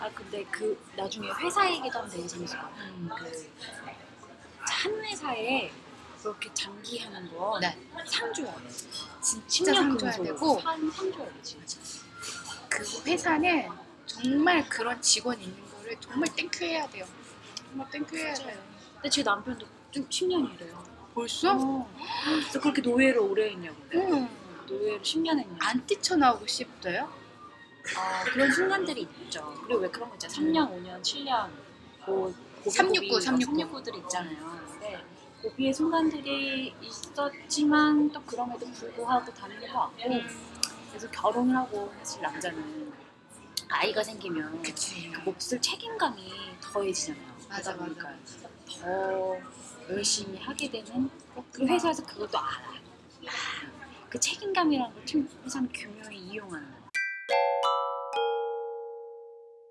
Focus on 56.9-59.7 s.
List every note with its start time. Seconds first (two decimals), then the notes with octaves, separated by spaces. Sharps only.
56.95 G6 B6 D7
57.29 B4 C#5 F5 G5 A5
57.63 B5 D6 E6
58.13 A#4 G#5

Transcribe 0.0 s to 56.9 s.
아 근데 그 나중에 회사 얘기도 하면 되게 재밌을 것 같아요. 음, 한 회사에 그렇게 장기 하는 건 네. 상줘야 돼. 진짜 10년 상줘야 근속. 되고 상, 상줘야 되지. 그 회사는 정말 그런 직원 있는 거를 정말 땡큐해야 돼요. 정말 땡큐해야 돼요. 근데 제 남편도 좀 10년이래요. 벌써? 어. 그래서 그렇게 노예를 오래 했냐고. 응. 노예를 10년 했냐. 안 뛰쳐나오고 싶어요? 아, 그런 순간들이 있죠. 그리고 왜 그런 거 있잖아요. 3년, 5년, 7년, 고, 고비, 369, 고비, 369. 369들이 있잖아요. 근데 고비의 순간들이 있었지만 또 그럼에도 불구하고 다니는 것 같고 그래서 결혼을 하고 사실 남자는 아이가 생기면 그치. 그 몫을 책임감이 더해지잖아요. 맞아, 그러다 맞아. 보니까 더 열심히 하게 되는 그 회사에서 그것도 알아요. 그 책임감이라는 걸 참 회사는 교묘히 이용하는 거예요.